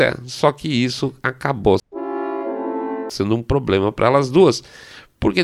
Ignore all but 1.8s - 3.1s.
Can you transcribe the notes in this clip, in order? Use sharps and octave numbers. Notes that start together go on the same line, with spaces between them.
C#4 E4 F4 G4
A3 C4 C#4 E4